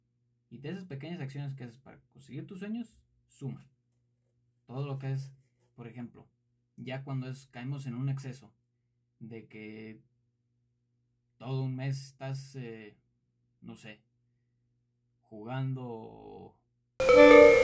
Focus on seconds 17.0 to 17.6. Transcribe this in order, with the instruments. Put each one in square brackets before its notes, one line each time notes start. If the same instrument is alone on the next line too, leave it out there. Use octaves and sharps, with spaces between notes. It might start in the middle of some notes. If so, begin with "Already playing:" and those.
Already playing: [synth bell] C5
B4
[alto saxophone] D4
[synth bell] A#4